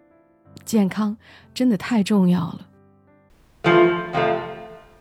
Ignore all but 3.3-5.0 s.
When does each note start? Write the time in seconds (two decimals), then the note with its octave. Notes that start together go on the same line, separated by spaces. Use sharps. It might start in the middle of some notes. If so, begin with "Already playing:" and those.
3.64 G2 F3 A3
4.13 F2 C3 F3 A3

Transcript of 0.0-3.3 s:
健康真的太重要了，